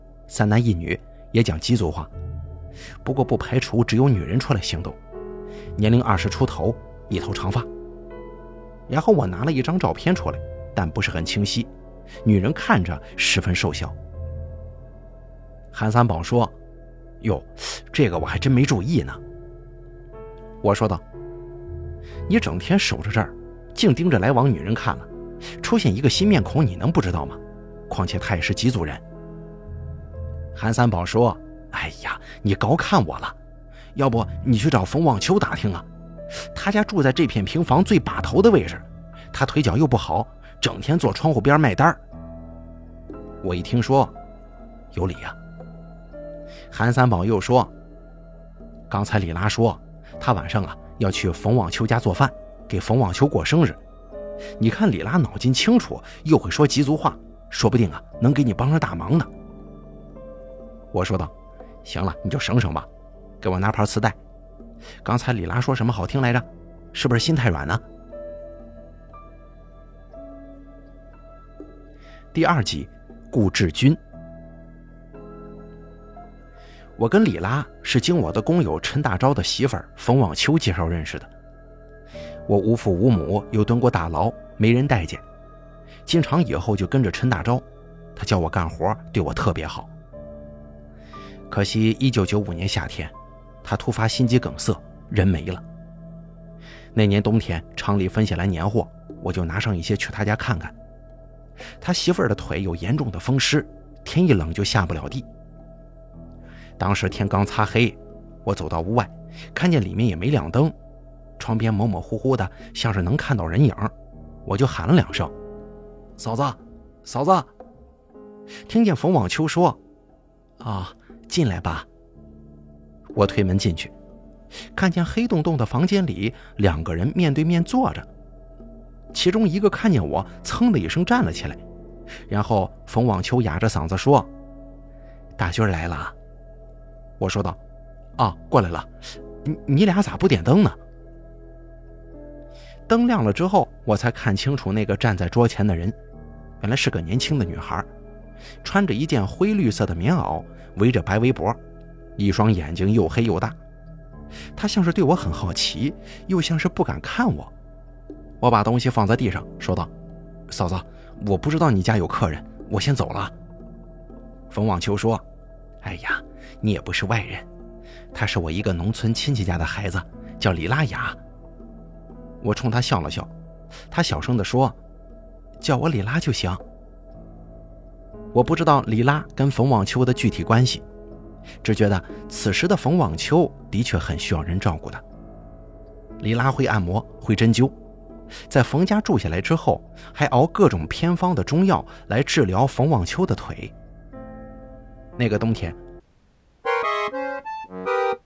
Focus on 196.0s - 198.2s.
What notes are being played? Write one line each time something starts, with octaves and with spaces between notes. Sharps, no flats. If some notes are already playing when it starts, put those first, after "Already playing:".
A#4 B4 C#5 G5 C6
G#4 D#5 E5 C6 C#6 D#6
C#4 C5
A5
F#2
G4 A#4 B4 G5 D#6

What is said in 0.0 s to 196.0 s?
三男一女，也讲彝族话，不过不排除只有女人出来行动，年龄二十出头，一头长发。”然后我拿了一张照片出来，但不是很清晰。女人看着十分瘦小。韩三宝说：“哟，这个我还真没注意呢。”我说道：“你整天守着这儿，净盯着来往女人看了，出现一个新面孔，你能不知道吗？况且他也是吉族人。”韩三宝说：“哎呀，你高看我了，要不你去找冯望秋打听啊。”他家住在这片平房最把头的位置，他腿脚又不好，整天坐窗户边卖单我一听说，有理呀。韩三宝又说：“刚才李拉说，他晚上啊要去冯望秋家做饭，给冯望秋过生日。你看李拉脑筋清楚，又会说吉族话，说不定啊能给你帮上大忙呢。”我说道：“行了，你就省省吧，给我拿盘磁带。”刚才李拉说什么好听来着？是不是心太软呢？第二集，顾志军。我跟李拉是经我的工友陈大钊的媳妇儿冯望秋介绍认识的。我无父无母，又蹲过大牢，没人待见，进厂以后就跟着陈大钊，他教我干活，对我特别好。可惜一九九五年夏天。他突发心肌梗塞，人没了。那年冬天，厂里分下来年货，我就拿上一些去他家看看。他媳妇儿的腿有严重的风湿，天一冷就下不了地。当时天刚擦黑，我走到屋外，看见里面也没亮灯，窗边模模糊糊的，像是能看到人影，我就喊了两声：“嫂子，嫂子。”听见冯网秋说：“啊，进来吧。”我推门进去，看见黑洞洞的房间里两个人面对面坐着，其中一个看见我，噌的一声站了起来，然后冯网秋哑着嗓子说：“大军来了。”我说道：“啊，过来了，你你俩咋不点灯呢？”灯亮了之后，我才看清楚那个站在桌前的人，原来是个年轻的女孩，穿着一件灰绿色的棉袄，围着白围脖，一双眼睛又黑又大。他像是对我很好奇，又像是不敢看我。我把东西放在地上，说道：“嫂子，我不知道你家有客人，我先走了。”冯望秋说：“哎呀。”你也不是外人，他是我一个农村亲戚家的孩子，叫李拉雅。我冲他笑了笑，他小声地说：“叫我李拉就行。”我不知道李拉跟冯望秋的具体关系，只觉得此时的冯望秋的确很需要人照顾的。李拉会按摩，会针灸，在冯家住下来之后，还熬各种偏方的中药来治疗冯望秋的腿。那个冬天。